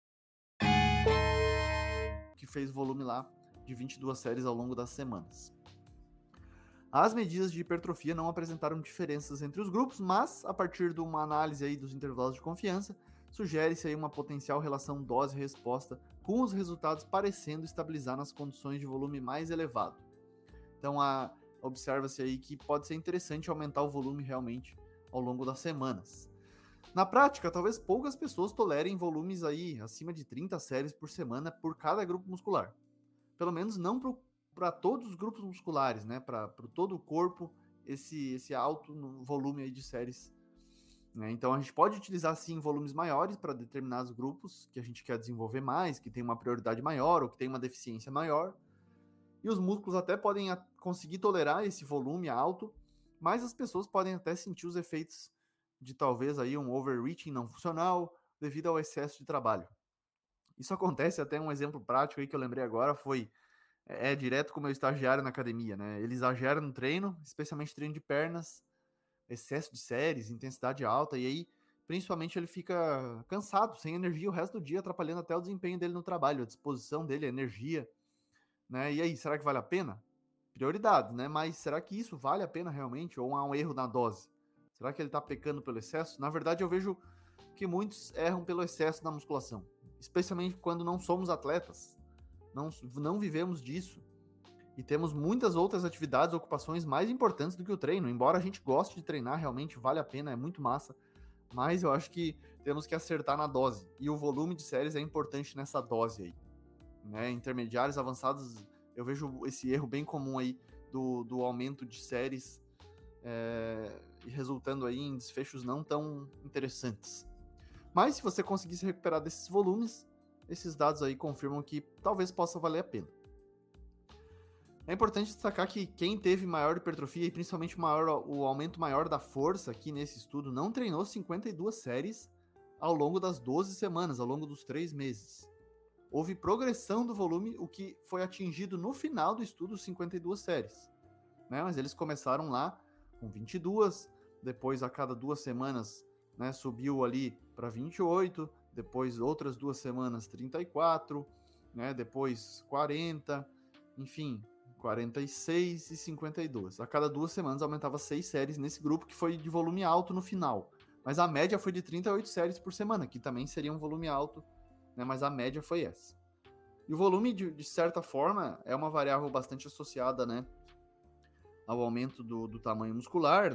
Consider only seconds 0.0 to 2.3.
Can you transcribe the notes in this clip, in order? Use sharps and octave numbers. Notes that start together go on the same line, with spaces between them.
D2 G#2 G#4 F#5 A6
D#4 A4 C6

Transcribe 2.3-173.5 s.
que fez volume lá de 22 séries ao longo das semanas. As medidas de hipertrofia não apresentaram diferenças entre os grupos, mas a partir de uma análise aí dos intervalos de confiança, sugere-se aí uma potencial relação dose-resposta com os resultados parecendo estabilizar nas condições de volume mais elevado. Então observa-se aí que pode ser interessante aumentar o volume realmente ao longo das semanas. Na prática, talvez poucas pessoas tolerem volumes aí acima de 30 séries por semana por cada grupo muscular. Pelo menos não para todos os grupos musculares, né? Para todo o corpo, esse, esse alto volume aí de séries. Né? Então a gente pode utilizar sim volumes maiores para determinados grupos que a gente quer desenvolver mais, que tem uma prioridade maior ou que tem uma deficiência maior. E os músculos até podem conseguir tolerar esse volume alto, mas as pessoas podem até sentir os efeitos de talvez aí um overreaching não funcional devido ao excesso de trabalho. Isso acontece até um exemplo prático aí que eu lembrei agora foi é, é direto com o meu estagiário na academia, né? Ele exagera no treino, especialmente treino de pernas, excesso de séries, intensidade alta, e aí principalmente ele fica cansado, sem energia o resto do dia, atrapalhando até o desempenho dele no trabalho, a disposição dele, a energia, né? E aí, será que vale a pena? Prioridades, né? Mas será que isso vale a pena realmente? Ou há um erro na dose? Será que ele tá pecando pelo excesso? Na verdade, eu vejo que muitos erram pelo excesso na musculação, especialmente quando não somos atletas, não, não vivemos disso e temos muitas outras atividades, ocupações mais importantes do que o treino. Embora a gente goste de treinar, realmente vale a pena, é muito massa, mas eu acho que temos que acertar na dose e o volume de séries é importante nessa dose aí. Né? Intermediários avançados, eu vejo esse erro bem comum aí do, do aumento de séries é, resultando aí em desfechos não tão interessantes. Mas se você conseguir se recuperar desses volumes, esses dados aí confirmam que talvez possa valer a pena. É importante destacar que quem teve maior hipertrofia e principalmente maior, o aumento maior da força aqui nesse estudo não treinou 52 séries ao longo das 12 semanas, ao longo dos 3 meses. Houve progressão do volume, o que foi atingido no final do estudo, 52 séries. Né? Mas eles começaram lá com 22, depois a cada duas semanas né, subiu ali para 28, depois outras duas semanas 34, né, depois 40, enfim, 46 e 52. A cada duas semanas aumentava seis séries nesse grupo que foi de volume alto no final. Mas a média foi de 38 séries por semana, que também seria um volume alto, né, mas a média foi essa. E o volume, de, de certa forma, é uma variável bastante associada né, ao aumento do, do tamanho muscular,